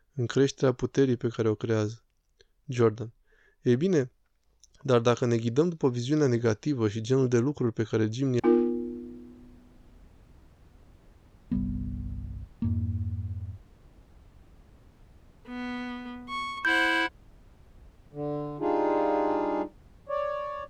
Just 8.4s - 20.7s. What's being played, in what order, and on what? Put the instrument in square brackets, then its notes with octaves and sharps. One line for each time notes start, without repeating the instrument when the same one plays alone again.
[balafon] B3 D#4 F4 A#4
[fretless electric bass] G1 C2 G3 B3
F2 G#2 A#3
[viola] B3
C#6
[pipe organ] E4 [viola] C5 F#5 [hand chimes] G6
[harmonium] D3
G3 D4 D#4 F4 G#4
C#5 D5